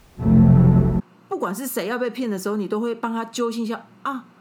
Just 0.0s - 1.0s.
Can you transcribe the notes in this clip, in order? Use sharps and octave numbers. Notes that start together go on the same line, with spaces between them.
F1 B1 F2 C3 F#3 A3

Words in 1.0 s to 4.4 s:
不管是谁要被骗的时候，你都会帮他揪心一下啊，